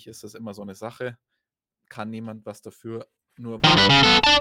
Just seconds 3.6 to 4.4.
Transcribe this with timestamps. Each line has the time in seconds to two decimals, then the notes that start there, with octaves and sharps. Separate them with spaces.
3.64 D#3 F3
3.77 G2 B4
3.90 C#3
4.03 B3 A4
4.24 D5 A5